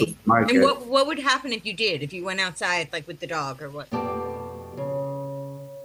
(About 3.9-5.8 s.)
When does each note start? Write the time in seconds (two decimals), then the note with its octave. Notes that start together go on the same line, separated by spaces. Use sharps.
3.91 F2 B2 B3 G4 D5 A5
4.77 C#3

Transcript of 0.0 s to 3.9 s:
supermarket. And what what would happen if you did? If you went outside, like with the dog, or what?